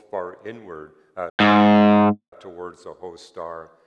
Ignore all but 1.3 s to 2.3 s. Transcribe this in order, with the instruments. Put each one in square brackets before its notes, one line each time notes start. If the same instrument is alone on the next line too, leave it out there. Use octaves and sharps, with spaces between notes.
[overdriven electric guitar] G#2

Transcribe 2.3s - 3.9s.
towards the host star,